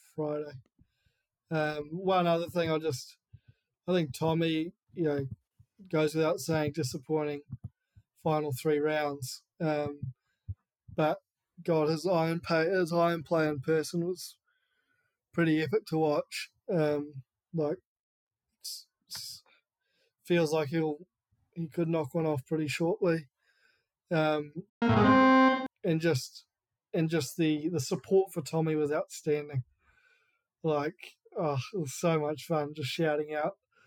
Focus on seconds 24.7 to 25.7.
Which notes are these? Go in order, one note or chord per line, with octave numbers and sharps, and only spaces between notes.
A#3
A2
G#3
C4